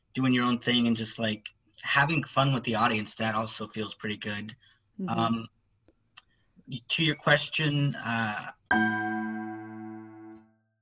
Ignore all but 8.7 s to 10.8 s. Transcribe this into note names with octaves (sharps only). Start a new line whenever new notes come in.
A2 F#5 B5 G6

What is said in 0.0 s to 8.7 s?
doing your own thing and just like having fun with the audience that also feels pretty good. Mhm. um, to your question, uh,